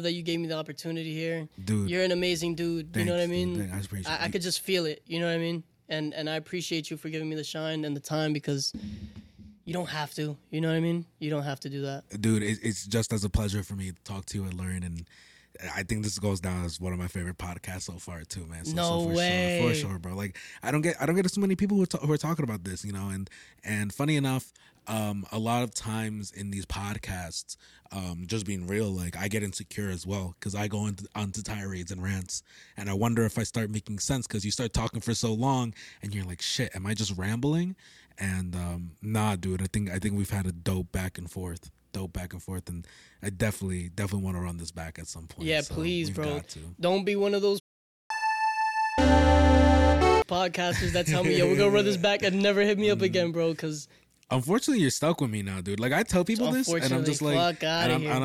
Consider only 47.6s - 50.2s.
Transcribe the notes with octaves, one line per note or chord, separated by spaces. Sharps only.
A5
D#2 C4 D4
F#4 A4